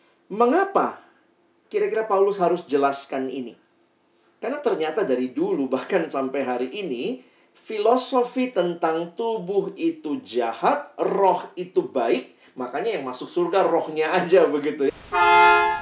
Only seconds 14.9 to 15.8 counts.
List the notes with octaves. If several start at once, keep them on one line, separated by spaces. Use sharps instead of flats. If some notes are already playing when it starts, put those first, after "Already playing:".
F4 G#4 A5